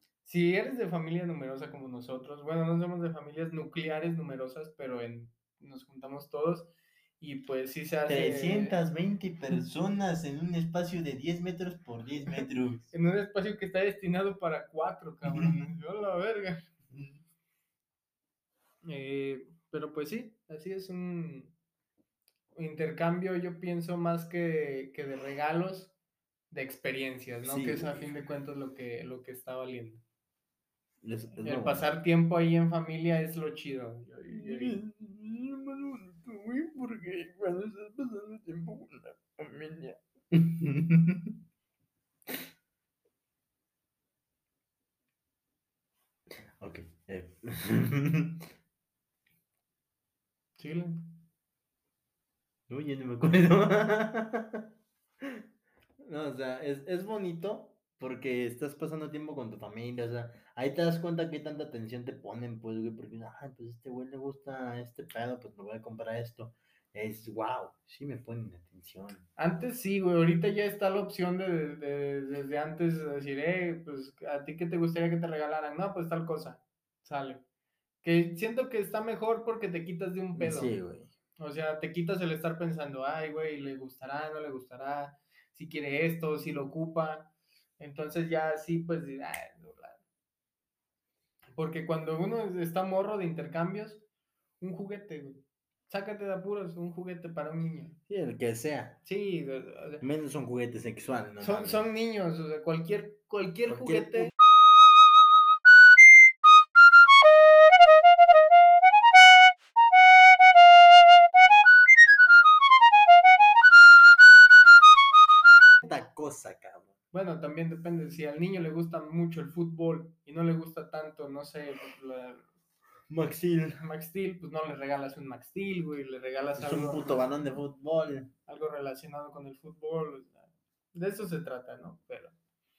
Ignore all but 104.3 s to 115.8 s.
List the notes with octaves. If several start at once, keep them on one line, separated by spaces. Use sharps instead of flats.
D#6
F#6
C7
D#6
F6
F6
C#6
D#5
F#5
F5
D#5
F5
F5
F5
D#5
F5
F#5
G#5
A#5
F#5
A#5
F#5
F#5
F5
F#5
G#5
F#6
C7
A#6
G#6
F#6
F6
D#6
C#6
C6
A#5
G#5
F5
F#5
G#5
A#5
F#6
F6
F#6
F#6
F6
D#6
C#6
D#6
D#6
F6
F#6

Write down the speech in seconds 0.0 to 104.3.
si eres de familia numerosa como nosotros, bueno, no somos de familias nucleares numerosas, pero en, nos juntamos todos y pues sí se hace 320 personas en un espacio de 10 metros por 10 metros. en un espacio que está destinado para cuatro, cabrón. Yo la verga. Eh, pero pues sí, así es un intercambio, yo pienso más que, que de regalos, de experiencias, ¿no? Sí, que es a fin de cuentas lo que, lo que está valiendo. Es- es El bueno. pasar tiempo ahí en familia es lo chido. Yo- yo- yo- Güey, porque cuando estás pasando tiempo con la familia. ok. eh. Síguele. Uy, ya no me acuerdo. no, o sea, es, es bonito porque estás pasando tiempo con tu familia, o sea, ahí te das cuenta que tanta atención te ponen, pues, güey, porque, ay, pues este güey le gusta este pedo, pues me voy a comprar esto. Es, wow, sí me ponen atención. Antes sí, güey. Ahorita ya está la opción de, de- desde antes de decir, eh, pues a ti qué te gustaría que te regalaran. No, pues tal cosa. Sale. Que siento que está mejor porque te quitas de un pedo. Sí, güey. O sea, te quitas el estar pensando, ay, güey, le gustará, no le gustará, si quiere esto, si lo ocupa. Entonces ya sí, pues, ay, la- porque cuando uno está morro de intercambios, un juguete, güey. Sácate de apuros, un juguete para un niño. Sí, el que sea. Sí, o- o sea, Menos un juguete sexual, ¿no? son, son niños, o sea, cualquier, cualquier, Cualquier juguete.